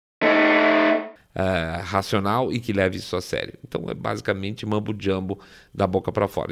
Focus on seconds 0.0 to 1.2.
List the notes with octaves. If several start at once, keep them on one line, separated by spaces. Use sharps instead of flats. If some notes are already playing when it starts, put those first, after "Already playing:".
A3 D#4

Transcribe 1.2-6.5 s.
é, racional e que leve isso a sério. Então é basicamente mambo jumbo da boca para fora.